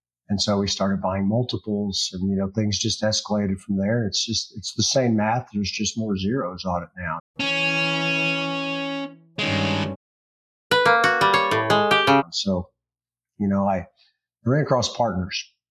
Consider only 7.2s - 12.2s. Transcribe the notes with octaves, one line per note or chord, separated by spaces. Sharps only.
E3 C#4
G2 D#3 G#3 C#4
B4
A#3
F#4
G3
C#5
A2
G#3
G4
C#3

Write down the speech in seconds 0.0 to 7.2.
And so we started buying multiples and, you know, things just escalated from there. It's just, it's the same math. There's just more zeros on it now.